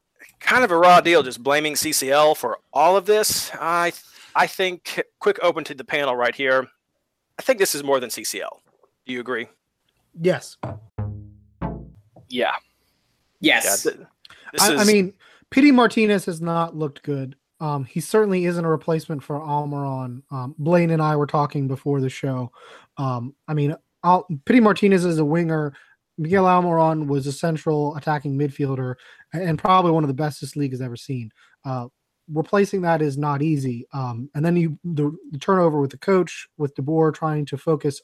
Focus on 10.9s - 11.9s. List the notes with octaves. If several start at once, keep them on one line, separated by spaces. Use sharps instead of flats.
D2 G#2
B1 C#3 E3 F3 A3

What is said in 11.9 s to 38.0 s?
Yeah. Yes. Yeah, th- this I, is, I mean, Pity Martinez has not looked good. Um, he certainly isn't a replacement for Almiron. Um, Blaine and I were talking before the show. Um, I mean, Al- Pity Martinez is a winger. Miguel Almiron was a central attacking midfielder and probably one of the best this league has ever seen. Uh, replacing that is not easy. Um, and then you the, the, turnover with the coach, with DeBoer trying to focus